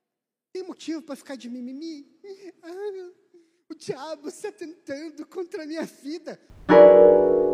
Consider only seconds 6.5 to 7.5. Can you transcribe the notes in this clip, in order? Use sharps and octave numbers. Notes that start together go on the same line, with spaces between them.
D4 E4 F#4 G#4 A#4 B4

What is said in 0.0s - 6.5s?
Tem motivo para ficar de mimimi? O diabo está tentando contra a minha vida.